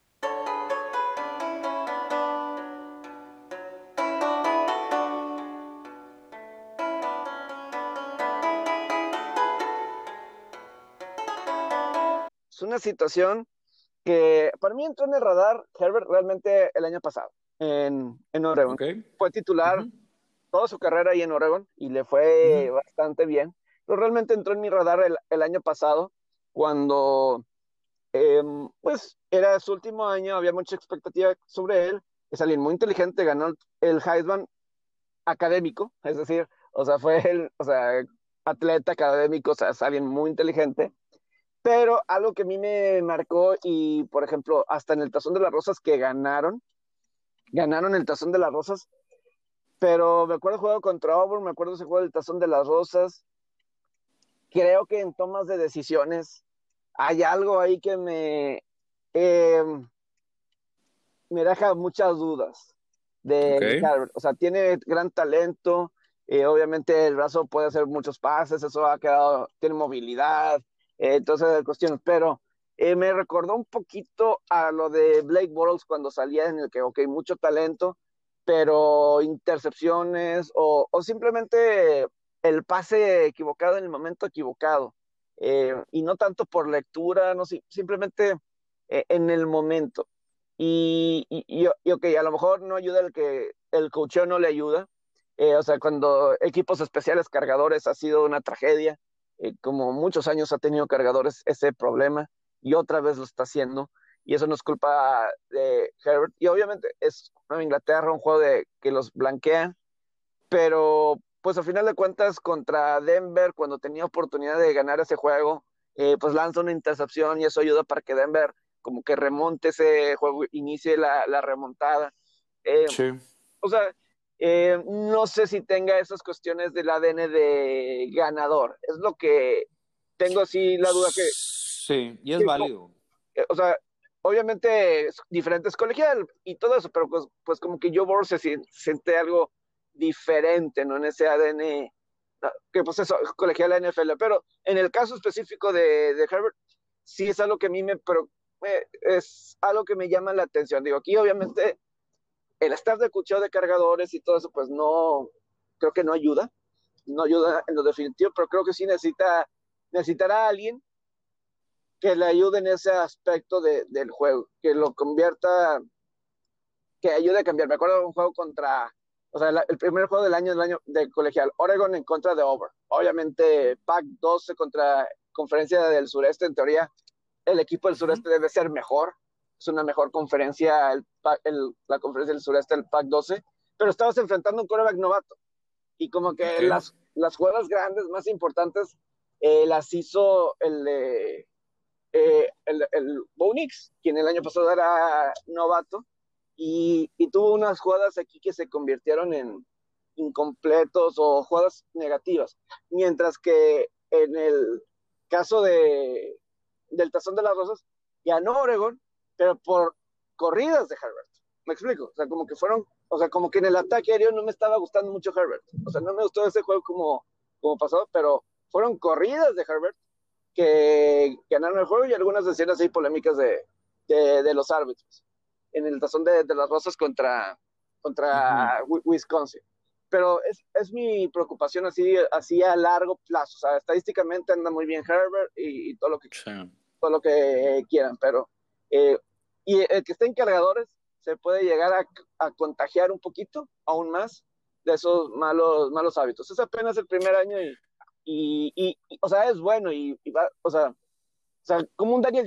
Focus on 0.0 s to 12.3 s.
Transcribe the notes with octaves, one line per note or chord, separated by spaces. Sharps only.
D3 A4 C#5
G#4 B4
F#3 A4 C#5
G#4 B4
C#3 B3 D4
C#4 E4
G#3 C#4 E4
B3 D4
B2 B3 D4
F#3
B2
F#3
E3 C#4 E4
D4 F#4
B3 E4 G#4
F#4 A4
D3 D4 F#4
G#3
B2
A3
B2 C#4 E4
B3 D4
F#3 C#4
C#4
D3 B3 D4
C#4
A3 B3 D4
E4 G#4
D3 E4 G#4
E4 G#4
A3 F#4 A4
G#4 B4
B2 F#4 A4
G#3
B2
F#3
A4
G#4
F#4
C#3 C#4 E4
B3 D4
G#3 C#4 E4